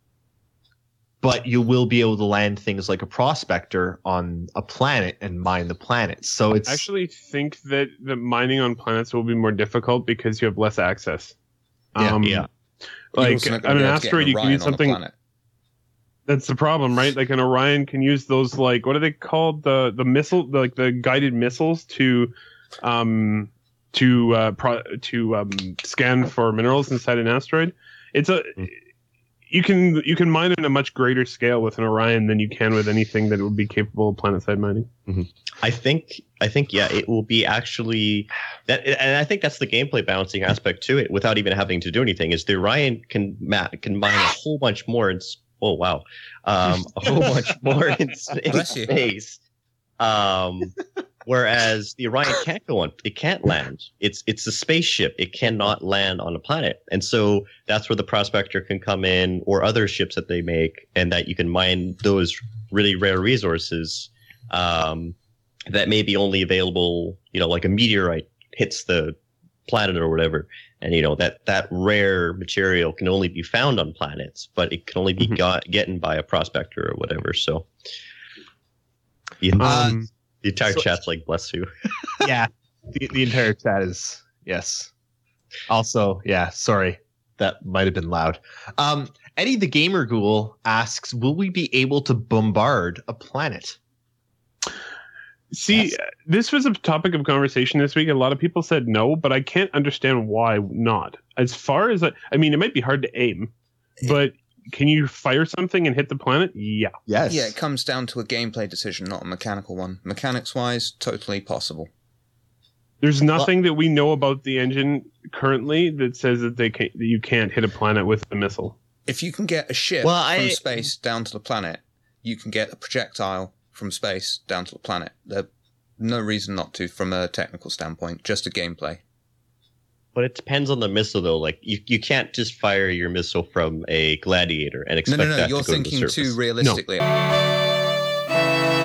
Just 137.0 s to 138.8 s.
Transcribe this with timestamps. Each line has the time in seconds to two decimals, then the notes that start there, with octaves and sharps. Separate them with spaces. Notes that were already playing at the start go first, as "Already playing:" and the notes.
Already playing: D3 F#3 A3
137.30 D5
138.28 C#3 E3 A3 E5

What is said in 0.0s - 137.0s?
But you will be able to land things like a prospector on a planet and mine the planet. So it's I actually think that the mining on planets will be more difficult because you have less access. Yeah, um, yeah. Like on an be able to get asteroid, you can use something. That's the problem, right? Like an Orion can use those like what are they called the the missile the, like the guided missiles to um to uh pro- to um scan for minerals inside an asteroid. It's a Mm. you can you can mine at a much greater scale with an Orion than you can with anything that would be capable of planet side mining. I think I think yeah, it will be actually that, and I think that's the gameplay balancing aspect to it. Without even having to do anything, is the Orion can ma- can mine a whole bunch more and s- oh wow, um, a whole bunch more in, in space. Um, whereas the Orion can't go on; it can't land. It's it's a spaceship; it cannot land on a planet, and so that's where the prospector can come in, or other ships that they make, and that you can mine those really rare resources um, that may be only available. You know, like a meteorite hits the planet or whatever, and you know that that rare material can only be found on planets, but it can only be Mhm. got gotten by a prospector or whatever. So. The, Um, the entire so- chat's like, bless you. yeah, the, the entire chat is yes. Also, yeah, sorry, that might have been loud. Um, Eddie the Gamer Ghoul asks, "Will we be able to bombard a planet?" See, Yes. this was a topic of conversation this week. A lot of people said no, but I can't understand why not. As far as I, I mean, it might be hard to aim, but can you fire something and hit the planet? Yeah. Yes. Yeah, it comes down to a gameplay decision, not a mechanical one. Mechanics wise, totally possible. There's nothing that we know about the engine currently that says that they can that you can't hit a planet with a missile. If you can get a ship Well, I- from space down to the planet, you can get a projectile from space down to the planet. There's no reason not to from a technical standpoint, just a gameplay. But it depends on the missile, though. Like you, you can't just fire your missile from a gladiator and No, expect no, no, that you're to go to thinking too realistically.